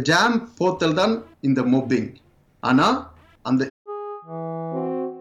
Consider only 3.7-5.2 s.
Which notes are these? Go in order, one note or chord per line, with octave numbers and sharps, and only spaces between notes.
G#4
E3
C4 F#4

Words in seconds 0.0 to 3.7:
ஜாம் போத்தல் தான் இந்த மொப்பிங் ஆனா அந்த